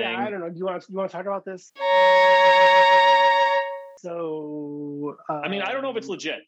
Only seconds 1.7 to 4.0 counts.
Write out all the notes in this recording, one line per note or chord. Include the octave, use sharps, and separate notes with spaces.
C#5 A#5